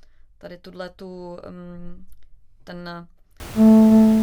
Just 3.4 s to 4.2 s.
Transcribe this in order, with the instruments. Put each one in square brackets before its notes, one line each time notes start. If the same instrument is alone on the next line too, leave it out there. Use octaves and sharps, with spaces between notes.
[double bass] A3